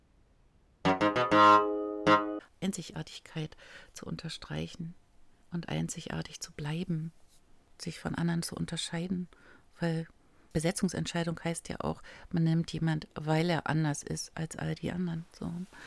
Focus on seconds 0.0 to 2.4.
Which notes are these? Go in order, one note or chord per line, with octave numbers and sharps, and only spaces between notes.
F#2
G#2
B2
G#2
G#2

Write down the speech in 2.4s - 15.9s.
Einzigartigkeit zu unterstreichen und einzigartig zu bleiben, sich von anderen zu unterscheiden, weil Besetzungsentscheidung heißt ja auch, man nimmt jemand, weil er anders ist als all die anderen. So.